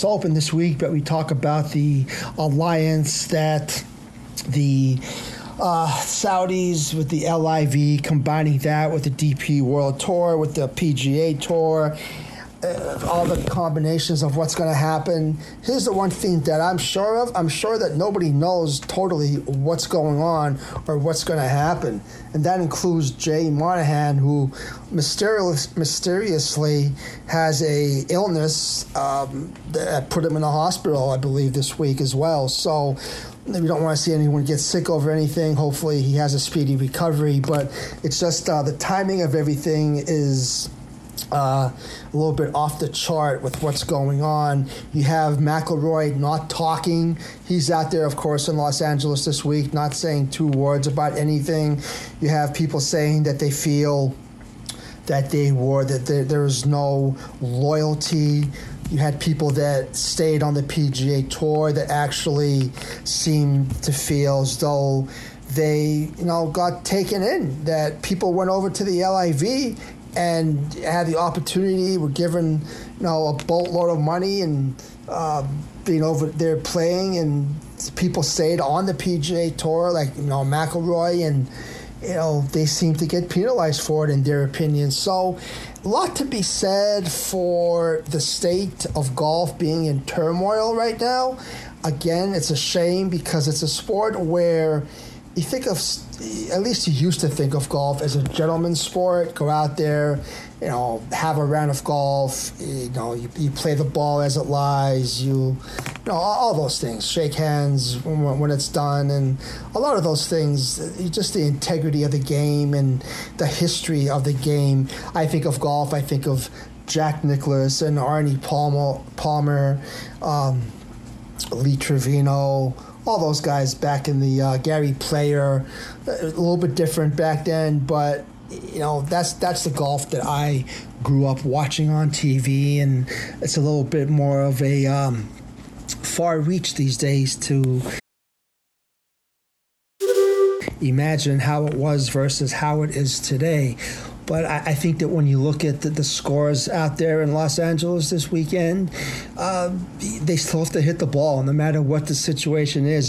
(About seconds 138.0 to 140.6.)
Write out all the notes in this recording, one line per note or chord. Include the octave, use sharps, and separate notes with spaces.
G4
B4
G4